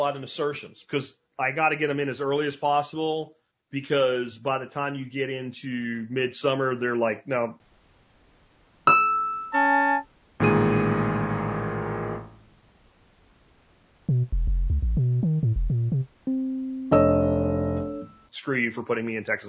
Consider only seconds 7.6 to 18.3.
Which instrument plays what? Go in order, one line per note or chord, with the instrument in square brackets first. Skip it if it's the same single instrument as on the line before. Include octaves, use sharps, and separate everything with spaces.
[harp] E6
[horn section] C#4 G#5 A5
[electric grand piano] A1 A#2 D#3 G#3 G#4 D#7
[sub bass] B2
E1
F1
C#2
A1
B2
D#3
A2
E1
A#2
C3
[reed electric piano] C4
[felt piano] F1 D#5 E6 [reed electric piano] D4 A4 C#5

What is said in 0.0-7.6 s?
out of nasturtiums because I got to get them in as early as possible because by the time you get into midsummer, they're like, no,